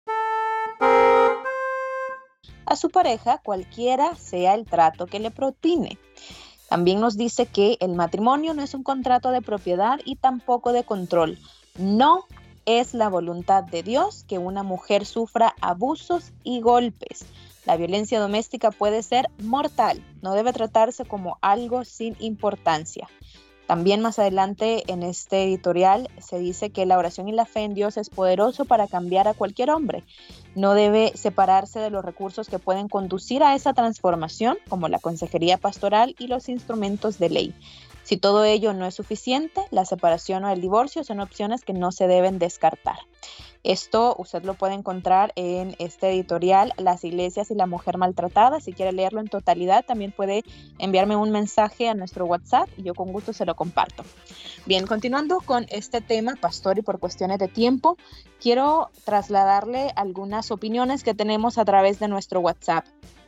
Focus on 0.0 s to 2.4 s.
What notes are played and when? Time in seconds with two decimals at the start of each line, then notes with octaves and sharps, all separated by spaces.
0.08 A4
0.81 C4 G#4 A#4
1.45 C5